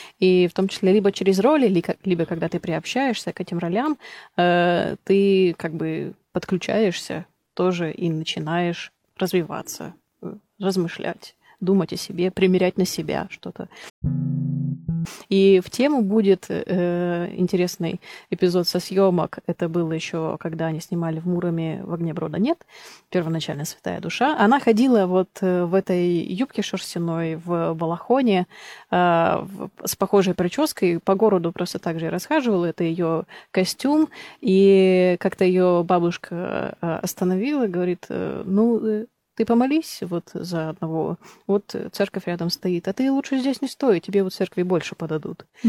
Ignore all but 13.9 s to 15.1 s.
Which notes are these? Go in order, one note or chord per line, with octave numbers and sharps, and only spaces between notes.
C#3 E3 B3
E3